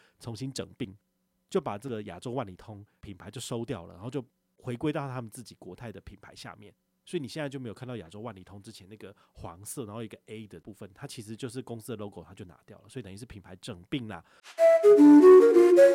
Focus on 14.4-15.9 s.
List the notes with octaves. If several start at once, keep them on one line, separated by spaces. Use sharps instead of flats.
E5
G#4
D4
F#4
A#4
F4
C#5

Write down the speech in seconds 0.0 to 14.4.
重新整并，就把这个亚洲万里通品牌就收掉了，然后就回归到他们自己国泰的品牌下面，所以你现在就没有看到亚洲万里通之前那个黄色，然后一个 A 的部分，它其实就是公司的 logo，它就拿掉了，所以等于是品牌整并啦。